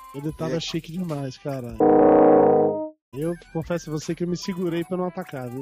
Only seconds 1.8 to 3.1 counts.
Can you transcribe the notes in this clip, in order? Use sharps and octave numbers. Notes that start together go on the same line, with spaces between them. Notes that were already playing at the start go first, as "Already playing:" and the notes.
Already playing: G#2 D#3 B3
C#4
D#4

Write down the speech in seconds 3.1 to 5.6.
Eu confesso a você que eu me segurei pra não atacar, viu?